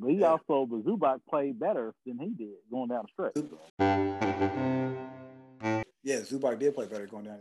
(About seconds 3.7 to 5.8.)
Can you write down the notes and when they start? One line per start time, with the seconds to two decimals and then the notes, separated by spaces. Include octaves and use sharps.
3.80 G2
4.21 A2
4.25 G2
4.41 G2
4.56 C3
5.63 A2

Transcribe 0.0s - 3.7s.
But he yeah. also, but Zubac played better than he did going down the stretch.